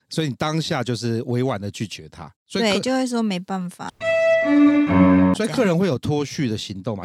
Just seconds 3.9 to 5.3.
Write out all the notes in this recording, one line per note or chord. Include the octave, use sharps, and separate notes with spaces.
E5
D4
F#2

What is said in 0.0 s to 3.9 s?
所以你当下就是委婉的拒绝他。所以对，就会说没办法。